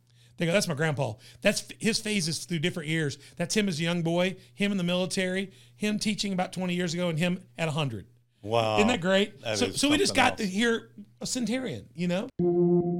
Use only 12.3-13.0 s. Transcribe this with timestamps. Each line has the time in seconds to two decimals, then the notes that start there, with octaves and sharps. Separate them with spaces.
12.39 F3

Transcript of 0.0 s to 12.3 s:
They go, that's my grandpa. That's his phases through different years. That's him as a young boy, him in the military, him teaching about 20 years ago, and him at 100. Wow. Isn't that great? That so, so we just got to hear a centurion, you know?